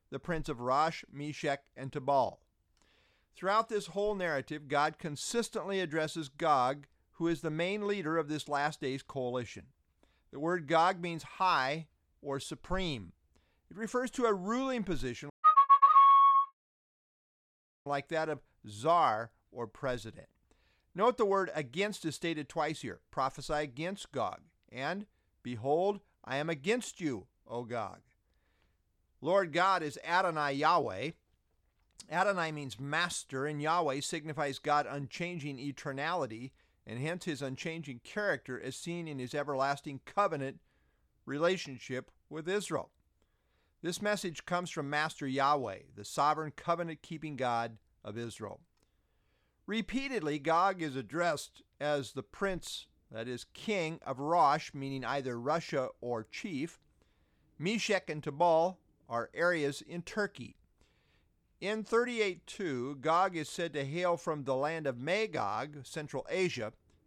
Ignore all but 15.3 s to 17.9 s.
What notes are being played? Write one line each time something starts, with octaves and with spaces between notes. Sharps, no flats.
D#6
C#6
C#6
C#6
D#6
C#6